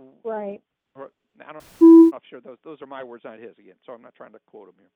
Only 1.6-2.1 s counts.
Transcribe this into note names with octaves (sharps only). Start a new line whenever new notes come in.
E4